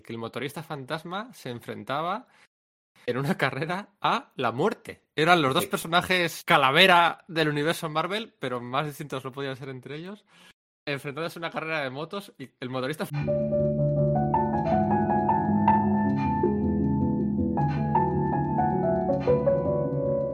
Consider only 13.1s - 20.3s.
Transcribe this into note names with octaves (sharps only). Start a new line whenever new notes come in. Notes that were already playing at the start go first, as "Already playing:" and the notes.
Already playing: D3
D2
D5
A3
D5
D2
D3 D5
D2 D5
A3 F#5
D2 A5
E3 G#5
E5
G#2 F#5
A3 G#5
G#2 G#5
E3 A5
G#2
A3 A5
G#2
C#3
E2
G#3
E2
C#3
E2
G#3
E2
D3 G#5
A3
F#3 A5
D2
D3 G#5
A3
F#5
F#3
E5
D2
C#3 C#5
D2 B4
E3 C#5
D2 D5
C#3
D2